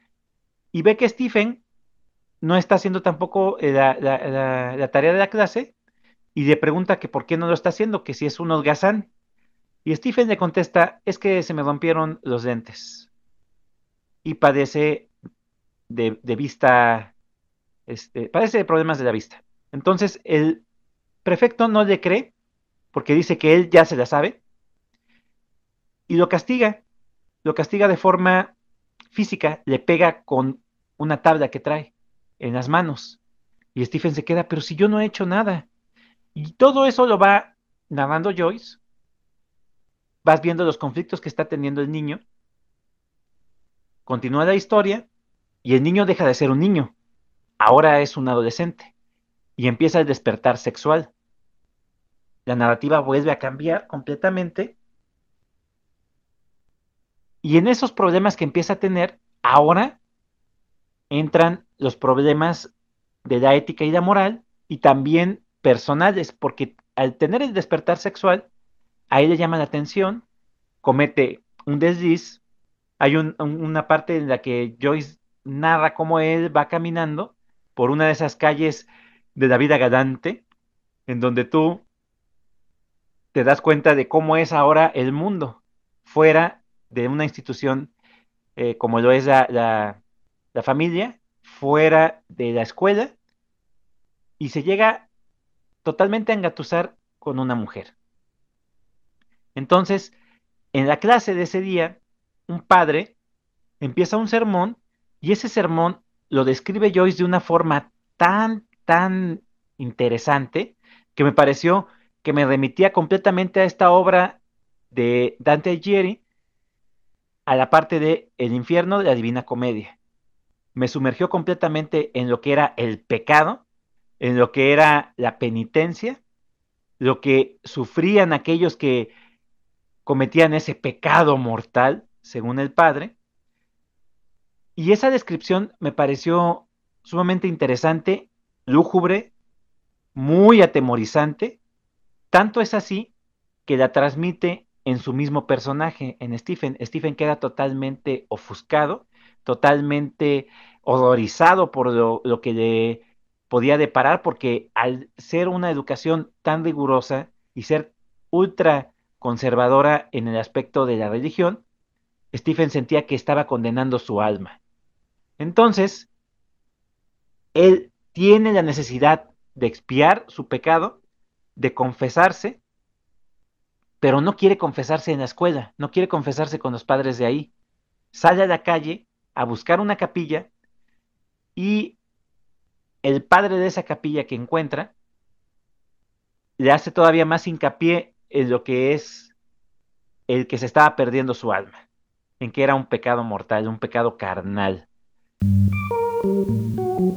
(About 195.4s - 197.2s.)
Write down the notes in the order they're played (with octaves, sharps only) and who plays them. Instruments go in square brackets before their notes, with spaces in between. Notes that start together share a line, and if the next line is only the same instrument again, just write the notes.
[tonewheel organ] G2
D6
A#4
G3
A2
F#4
F#3